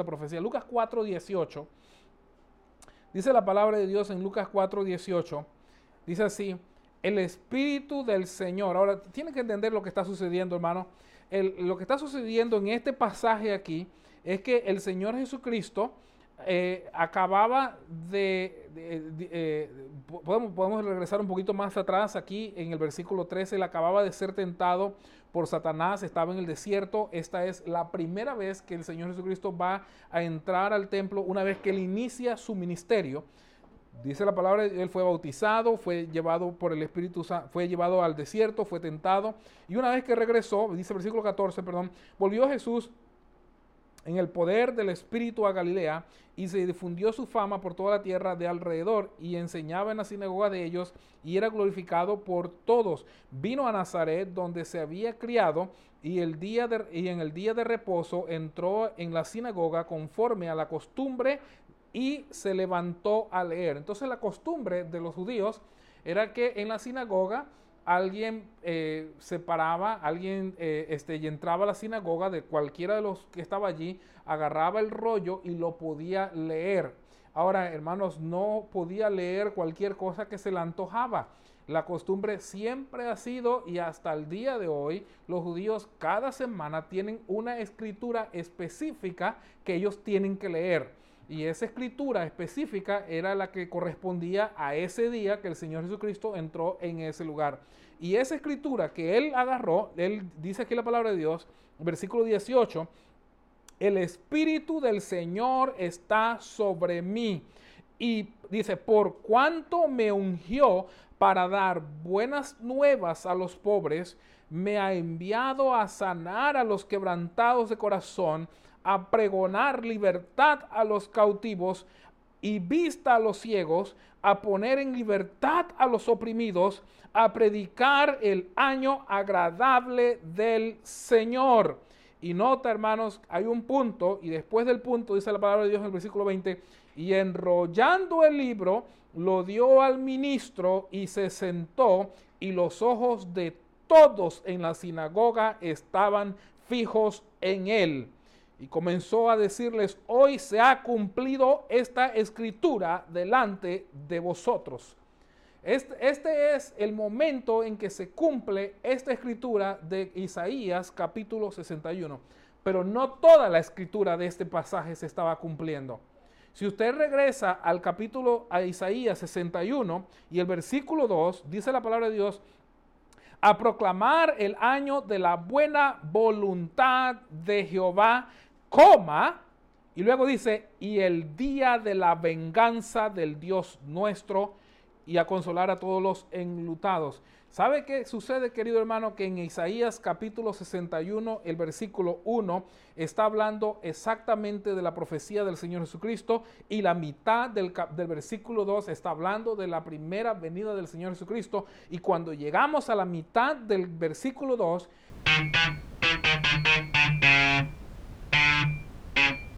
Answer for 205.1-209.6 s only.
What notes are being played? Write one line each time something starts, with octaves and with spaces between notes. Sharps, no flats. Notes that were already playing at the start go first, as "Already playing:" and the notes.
D#3
E3
E3
D#3
D3
D#3
D3
C#3
D3
C#3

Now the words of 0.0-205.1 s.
esta profecía. Lucas 4, 18, dice la palabra de Dios en Lucas 4, 18, dice así, el Espíritu del Señor, ahora tienen que entender lo que está sucediendo, hermano, lo que está sucediendo en este pasaje aquí es que el Señor Jesucristo eh, acababa de, eh, po- podemos, podemos regresar un poquito más atrás aquí en el versículo 13, él acababa de ser tentado por Satanás, estaba en el desierto, esta es la primera vez que el Señor Jesucristo va a entrar al templo una vez que él inicia su ministerio. Dice la palabra, él fue bautizado, fue llevado por el Espíritu Santo, fue llevado al desierto, fue tentado, y una vez que regresó, dice versículo 14, perdón, volvió Jesús en el poder del Espíritu a Galilea y se difundió su fama por toda la tierra de alrededor y enseñaba en la sinagoga de ellos y era glorificado por todos. Vino a Nazaret donde se había criado y, el día y en el día de reposo entró en la sinagoga conforme a la costumbre y se levantó a leer. Entonces la costumbre de los judíos era que en la sinagoga alguien eh, se paraba, alguien eh, este, y entraba a la sinagoga de cualquiera de los que estaba allí, agarraba el rollo y lo podía leer. Ahora, hermanos, no podía leer cualquier cosa que se le antojaba. La costumbre siempre ha sido y hasta el día de hoy los judíos cada semana tienen una escritura específica que ellos tienen que leer. Y esa escritura específica era la que correspondía a ese día que el Señor Jesucristo entró en ese lugar. Y esa escritura que él agarró, él dice aquí la palabra de Dios, versículo 18, el Espíritu del Señor está sobre mí. Y dice, por cuanto me ungió para dar buenas nuevas a los pobres, me ha enviado a sanar a los quebrantados de corazón, a pregonar libertad a los cautivos y vista a los ciegos, a poner en libertad a los oprimidos, a predicar el año agradable del Señor. Y nota, hermanos, hay un punto, y después del punto dice la palabra de Dios en el versículo 20, y enrollando el libro, lo dio al ministro y se sentó, y los ojos de todos en la sinagoga estaban fijos en él. Y comenzó a decirles, hoy se ha cumplido esta escritura delante de vosotros. Este, este, es el momento en que se cumple esta escritura de Isaías capítulo 61. Pero no toda la escritura de este pasaje se estaba cumpliendo. Si usted regresa al capítulo a Isaías 61 y el versículo 2, dice la palabra de Dios, a proclamar el año de la buena voluntad de Jehová, coma, y luego dice, y el día de la venganza del Dios nuestro, y a consolar a todos los enlutados. ¿Sabe qué sucede, querido hermano? Que en Isaías capítulo 61, el versículo 1, está hablando exactamente de la profecía del Señor Jesucristo y la mitad del, del, versículo 2 está hablando de la primera venida del Señor Jesucristo. Y cuando llegamos a la mitad del versículo 2,